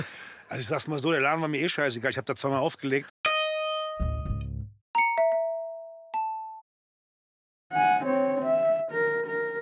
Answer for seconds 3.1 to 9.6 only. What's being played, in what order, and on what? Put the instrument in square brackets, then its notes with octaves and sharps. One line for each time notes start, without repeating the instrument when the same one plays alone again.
[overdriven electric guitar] D#5
[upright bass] A1 D2
C#2 G#2
[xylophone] A#5 C#7
E5
E5
A5
[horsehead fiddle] F#5 G#5
C4 C#5
E5
A#4
A#4